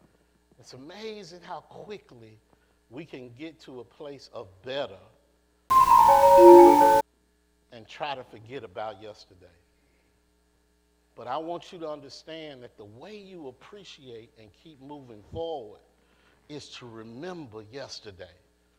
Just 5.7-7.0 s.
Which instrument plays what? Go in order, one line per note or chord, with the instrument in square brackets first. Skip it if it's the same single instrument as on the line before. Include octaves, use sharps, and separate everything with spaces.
[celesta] C6
B5
A#5
A5
C#5 G#5
C#5 A#5
F4 A#5
D4 A5
G#5
A4 A5
C#5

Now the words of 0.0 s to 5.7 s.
It's amazing how quickly we can get to a place of better